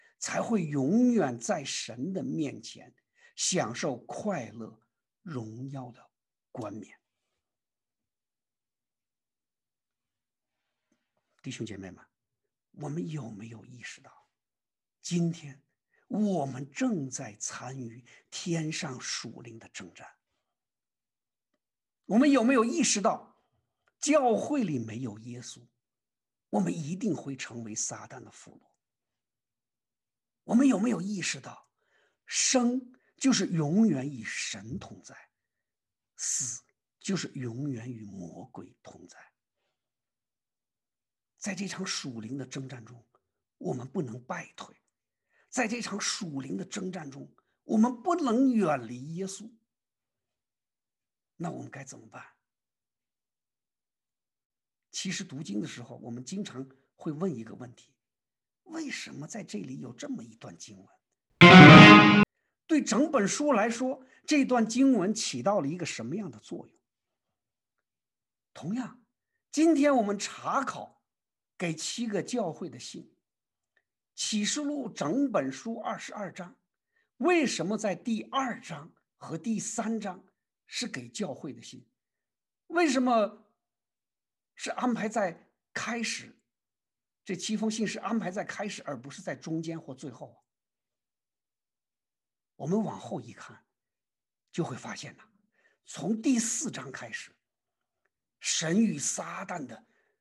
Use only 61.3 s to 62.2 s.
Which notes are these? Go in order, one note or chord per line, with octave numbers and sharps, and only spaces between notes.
F3
F#3
D3
D#3
G#3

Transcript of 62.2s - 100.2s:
对整本书来说，这段经文起到了一个什么样的作用？同样，今天我们查考给七个教会的信，《启示录》整本书二十二章，为什么在第二章和第三章是给教会的信？为什么是安排在开始？这七封信是安排在开始，而不是在中间或最后。我们往后一看，就会发现呐，从第四章开始，神与撒旦的